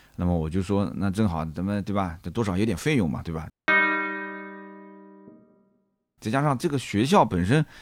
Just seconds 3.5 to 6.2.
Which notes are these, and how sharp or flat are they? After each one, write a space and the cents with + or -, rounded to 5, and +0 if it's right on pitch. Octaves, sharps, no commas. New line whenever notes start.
G3 +0 D#4 +0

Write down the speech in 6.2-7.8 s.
再加上这个学校本身